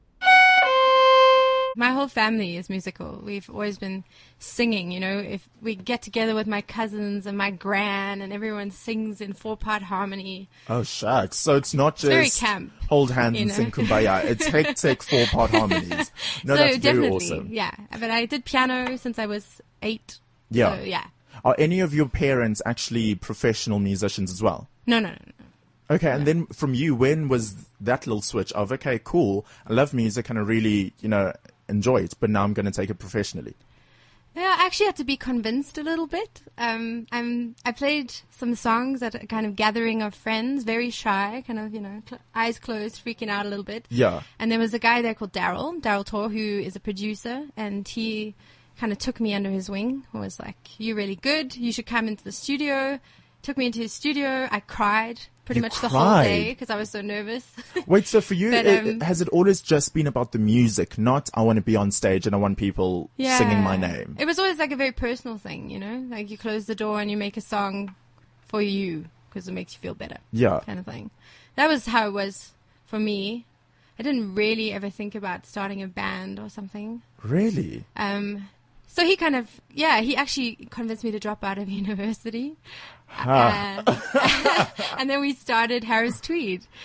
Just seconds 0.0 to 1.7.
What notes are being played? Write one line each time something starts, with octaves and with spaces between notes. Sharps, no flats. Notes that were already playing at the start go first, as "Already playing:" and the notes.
F#5
C5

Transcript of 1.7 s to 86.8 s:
My whole family is musical. We've always been singing, you know, if we get together with my cousins and my gran and everyone sings in four part harmony. Oh shucks! So it's not just very camp, hold hands you and sing kumbaya. It's hectic four part harmonies. No, so that's very definitely, awesome. yeah. But I did piano since I was eight. Yeah. So, yeah. Are any of your parents actually professional musicians as well? No, no, no. Okay, and then from you, when was that little switch of okay, cool, I love music and I really, you know, enjoy it, but now I'm going to take it professionally. Yeah, I actually had to be convinced a little bit. Um, I'm, I played some songs at a kind of gathering of friends, very shy, kind of, you know, cl- eyes closed, freaking out a little bit. Yeah. And there was a guy there called Darryl, Darryl Torr, who is a producer, and he kind of took me under his wing. and Was like, "You're really good. You should come into the studio." Took me into his studio. I cried pretty You much the whole day because I was so nervous. Wait, so for you, But, it- um, has it always just been about the music, not I want to be on stage and I want people singing my name? It was always like a very personal thing, you know, like you close the door and you make a song for you because it makes you feel better. Yeah. kind of thing. That was how it was for me. I didn't really ever think about starting a band or something. Really? Um, so he kind of, yeah, he actually convinced me to drop out of university. Ah. And, and then we started Harris Tweed